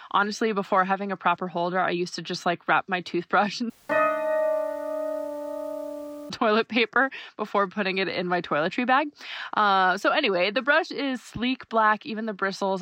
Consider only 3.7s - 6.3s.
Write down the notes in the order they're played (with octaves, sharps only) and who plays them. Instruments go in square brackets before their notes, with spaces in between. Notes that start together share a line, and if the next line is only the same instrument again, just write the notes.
[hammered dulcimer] D4 D#5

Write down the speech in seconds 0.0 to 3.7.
Honestly, before having a proper holder, I used to just like wrap my toothbrush in